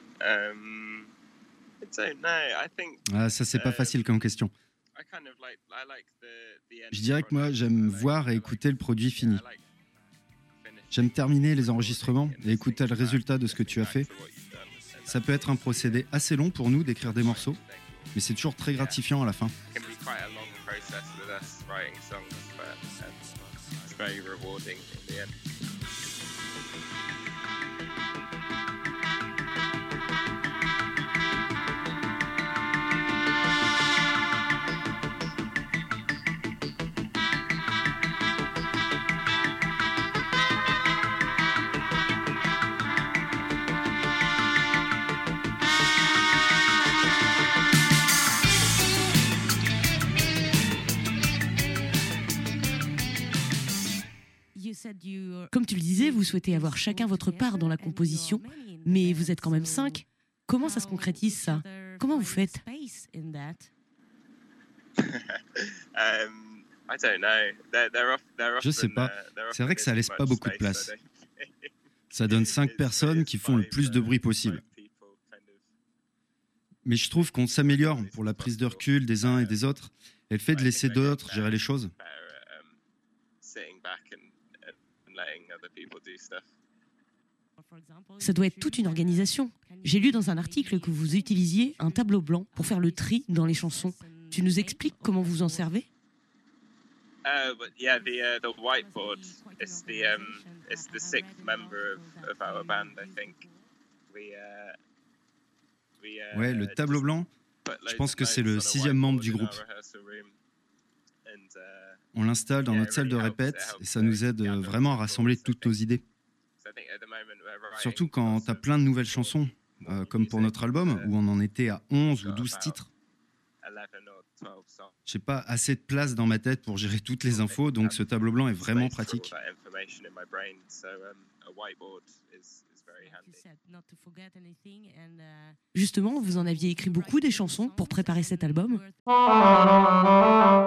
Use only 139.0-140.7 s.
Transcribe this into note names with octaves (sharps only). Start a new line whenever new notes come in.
B3
A3
G3
F#3
G3
G3
F#3
G3
A3
G3